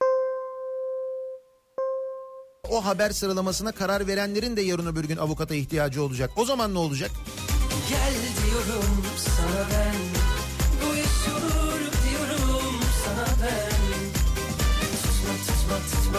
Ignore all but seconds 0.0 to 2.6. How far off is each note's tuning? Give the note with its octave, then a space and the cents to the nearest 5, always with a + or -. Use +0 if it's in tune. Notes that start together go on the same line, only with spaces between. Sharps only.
C5 -5
C5 +15